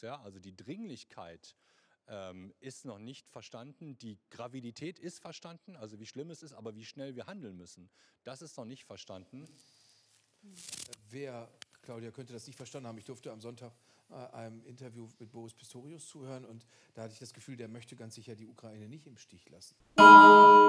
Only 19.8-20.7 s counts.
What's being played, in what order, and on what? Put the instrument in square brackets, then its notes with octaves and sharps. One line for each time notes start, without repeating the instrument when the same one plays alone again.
[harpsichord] G#3 [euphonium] D#4 [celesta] B5 F6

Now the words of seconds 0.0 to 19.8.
Ja? Also die Dringlichkeit ähm, ist noch nicht verstanden. Die Gravidität ist verstanden, also wie schlimm es ist, aber wie schnell wir handeln müssen, das ist noch nicht verstanden. Wer, Claudia, könnte das nicht verstanden haben? Ich durfte am Sonntag äh, einem Interview mit Boris Pistorius zuhören und da hatte ich das Gefühl, der möchte ganz sicher die Ukraine nicht im Stich lassen.